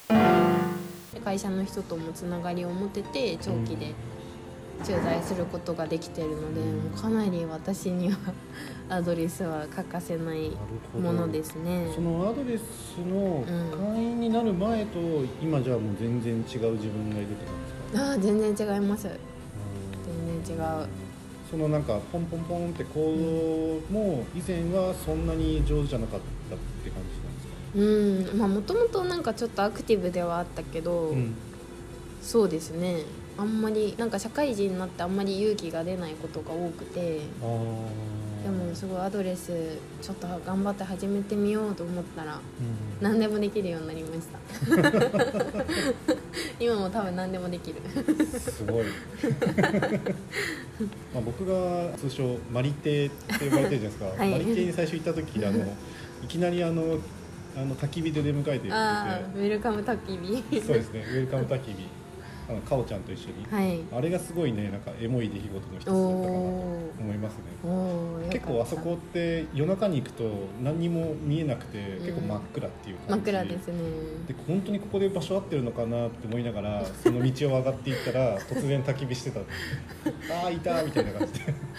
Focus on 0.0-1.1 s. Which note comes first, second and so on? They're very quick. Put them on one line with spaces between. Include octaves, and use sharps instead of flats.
A3 D3 G2 F3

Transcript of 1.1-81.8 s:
で会社の人ともつながりを持てて長期で駐在することができてるので、うん。かなり私にはアドレスは欠かせないものですね。そのアドレスの会員になる前と今じゃあもう全然違う自分がいるってことですか？ああ全然違います。うん。全然違う。そのなんかポンポンポンって行動も以前はそんなに上手じゃなかったってうん。まあもともとなんかちょっとアクティブではあったけど、うん。そうですね。あんまりなんか社会人になってあんまり勇気が出ないことが多くてあでもすごいアドレスちょっと頑張って始めてみようと思ったらうん。何でもできるようになりました。今も多分何でもできる。すごい。まあ僕が通称マリテって呼ばれてるじゃないですか、はい。マリテに最初行った時あのいきなりあのあの焚き火で出迎えてくれてああウェルカム焚き火。そうですね。ウェルカム焚き火。あのかおちゃんと一緒に、はい。あれがすごいねなんかエモい出来事の一つだったかなと思いますね。結構あそこって夜中に行くと何にも見えなくて、ん。結構真っ暗っていう真っ感じ暗ですね。で本当にここで場所合ってるのかなって思いながら その道を上がっていったら突然焚き火してた。ああいたみたいな感じで。